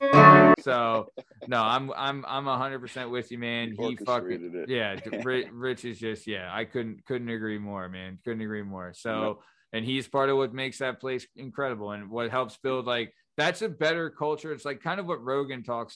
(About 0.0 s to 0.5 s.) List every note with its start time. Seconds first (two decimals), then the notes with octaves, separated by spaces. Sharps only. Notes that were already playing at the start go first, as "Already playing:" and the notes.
Already playing: C#4
0.13 D3 F#3 A3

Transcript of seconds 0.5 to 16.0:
So no, I'm I'm I'm hundred percent with you, man. He Orchestrated fucking it. yeah. Rich is just yeah. I couldn't couldn't agree more, man. Couldn't agree more. So and he's part of what makes that place incredible and what helps build like that's a better culture. It's like kind of what Rogan talks